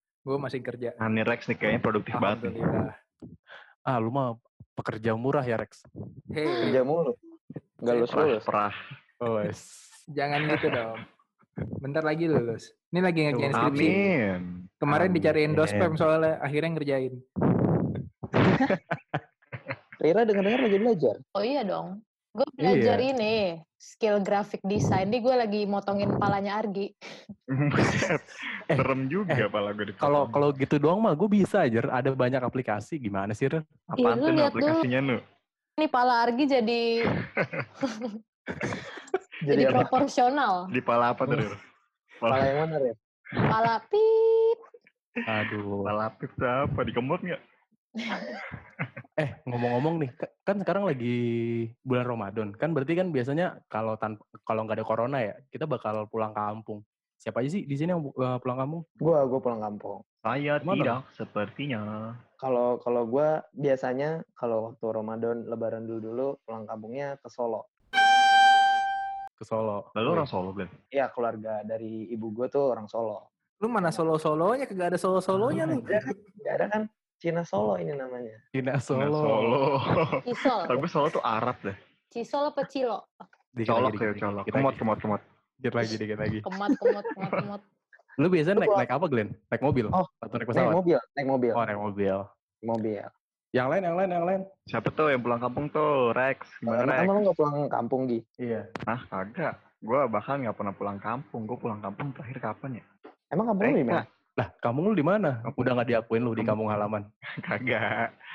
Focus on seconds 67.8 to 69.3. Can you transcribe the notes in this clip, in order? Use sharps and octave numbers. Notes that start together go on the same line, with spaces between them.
G5